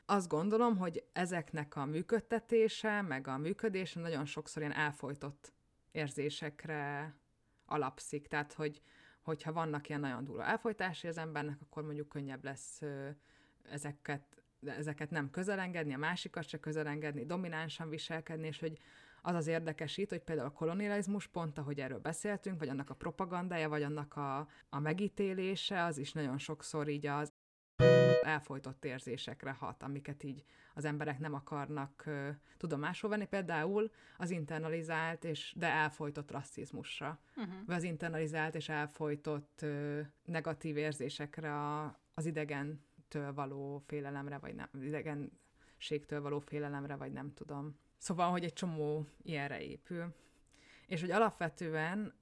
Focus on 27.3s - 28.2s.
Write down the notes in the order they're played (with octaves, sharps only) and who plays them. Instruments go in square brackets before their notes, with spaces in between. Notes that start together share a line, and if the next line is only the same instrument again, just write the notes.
[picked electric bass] C3 E3 F#3 [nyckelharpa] B4 D#5